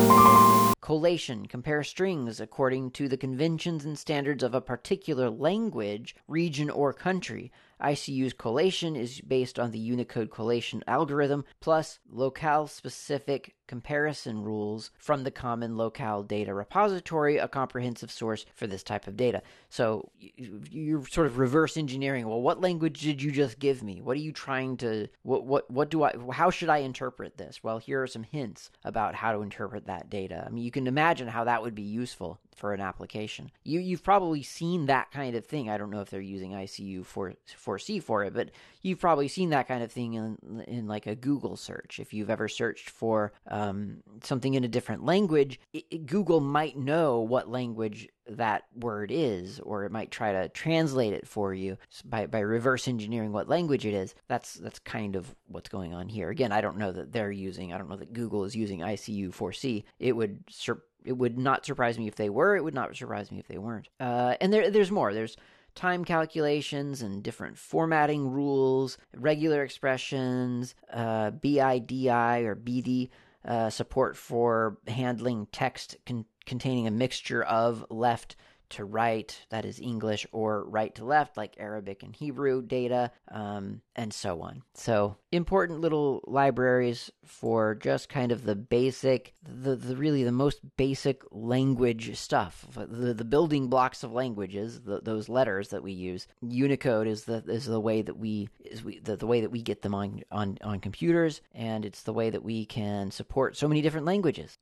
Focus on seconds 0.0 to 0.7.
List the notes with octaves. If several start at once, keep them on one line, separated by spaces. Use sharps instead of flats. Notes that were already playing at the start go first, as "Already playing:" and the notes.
Already playing: A2 G3 A#3
C6
D6
C6
C6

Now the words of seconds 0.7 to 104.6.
Collation compares strings according to the conventions and standards of a particular language, region, or country. ICU's collation is based on the Unicode collation algorithm plus locale specific comparison rules from the common locale data repository, a comprehensive source for this type of data. So you're sort of reverse engineering. Well, what language did you just give me? What are you trying to what what what do I how should I interpret this? Well, here are some hints about how to interpret that data. I mean, you can imagine how that would be useful for an application. You you've probably seen that kind of thing. I don't know if they're using ICU for for C for it, but you've probably seen that kind of thing in in like a Google search. If you've ever searched for um, something in a different language, it, Google might know what language that word is, or it might try to translate it for you by, by reverse engineering what language it is. That's that's kind of what's going on here. Again, I don't know that they're using, I don't know that Google is using ICU4C. It would sur- it would not surprise me if they were. It would not surprise me if they weren't. Uh, and there there's more. There's time calculations and different formatting rules, regular expressions, uh, BIDI or BD uh, support for handling text con- containing a mixture of left to right, that is English, or right to left, like Arabic and Hebrew data, um, and so on. So, important little libraries for just kind of the basic, the, the really the most basic language stuff, the, the building blocks of languages, the, those letters that we use. Unicode is the is the way that we is we, the, the way that we get them on, on on computers, and it's the way that we can support so many different languages.